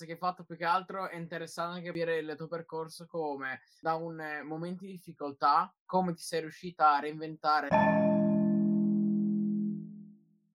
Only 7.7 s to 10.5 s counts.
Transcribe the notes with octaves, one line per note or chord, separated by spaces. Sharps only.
E3 G#3 C#4 D5 D#5 A5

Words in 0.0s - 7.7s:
che hai fatto. Più che altro è interessante anche capire il tuo percorso come da un eh, momento di difficoltà, come ti sei riuscita a reinventare,